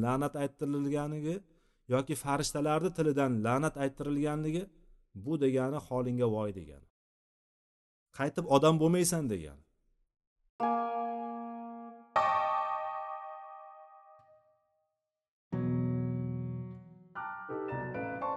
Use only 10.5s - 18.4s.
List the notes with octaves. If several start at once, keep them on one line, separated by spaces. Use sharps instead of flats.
A#3 G#5
D#5 G5 A5 C#6 D6
E2 B2 F#3 C#5
G5 A5 A#5 D6 F6 F#6
D#4 G4 A4 B4
C2 B2 D5 A#5 A6 E7
F#3
A1 A4 B4 F5 D7
C5 D5 G#5 A5 C6 C#6